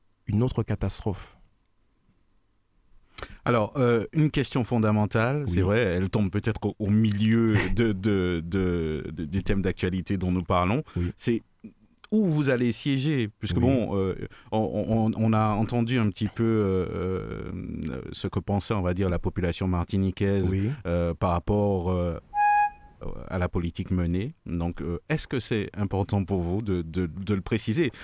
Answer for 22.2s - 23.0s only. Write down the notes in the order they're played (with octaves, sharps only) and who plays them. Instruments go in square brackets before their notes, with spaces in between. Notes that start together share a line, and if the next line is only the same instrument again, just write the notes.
[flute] G#5